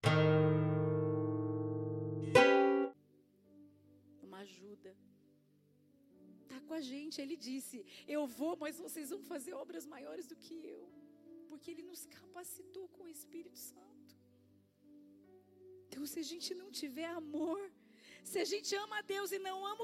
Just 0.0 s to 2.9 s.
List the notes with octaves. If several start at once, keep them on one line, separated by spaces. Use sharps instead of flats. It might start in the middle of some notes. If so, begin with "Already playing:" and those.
A2 D#3
C#4 G4 B4